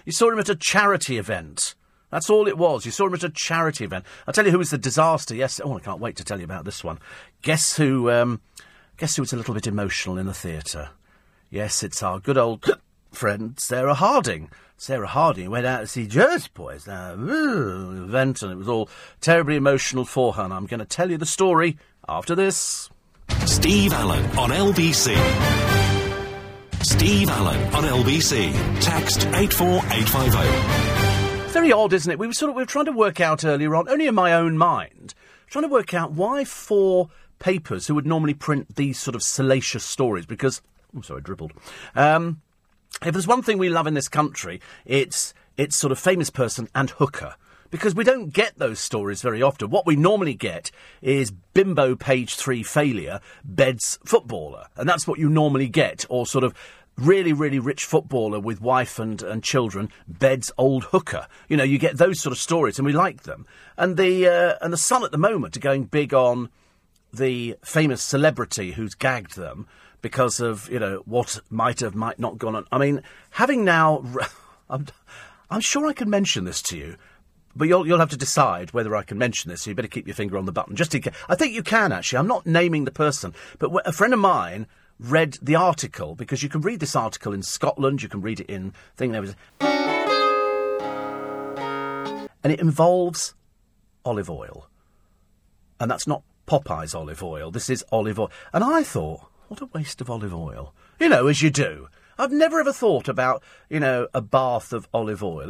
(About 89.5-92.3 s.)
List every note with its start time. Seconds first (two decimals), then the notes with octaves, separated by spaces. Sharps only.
89.60 C#4 D4 F#4
89.86 E4 F#4 A4
90.07 G#4 C5
90.79 G#2 C#3
91.56 C#3 A#4
92.05 G#3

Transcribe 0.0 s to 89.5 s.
You saw him at a charity event. That's all it was. You saw him at a charity event. I'll tell you who was the disaster. Yes. Oh, I can't wait to tell you about this one. Guess who, um, guess who was a little bit emotional in the theatre? Yes, it's our good old friend Sarah Harding. Sarah Harding went out to see Jersey Boys now, event, and it was all terribly emotional for her. And I'm going to tell you the story after this. Steve Allen on LBC. Steve Allen on LBC. Text 84850. Very odd, isn't it? We were sort of we were trying to work out earlier on, only in my own mind, trying to work out why four papers who would normally print these sort of salacious stories, because I'm sorry, I dribbled. Um, if there's one thing we love in this country, it's it's sort of famous person and hooker. Because we don't get those stories very often. What we normally get is bimbo page three failure, beds footballer. And that's what you normally get. Or sort of really, really rich footballer with wife and, and children, beds old hooker. You know, you get those sort of stories and we like them. And the, uh, and the Sun at the moment are going big on the famous celebrity who's gagged them because of you know what might have might not gone on. I mean, having now, I'm, I'm sure I can mention this to you, but you'll you'll have to decide whether I can mention this. So you better keep your finger on the button. Just in case. I think you can actually. I'm not naming the person, but a friend of mine read the article because you can read this article in Scotland, you can read it in thing and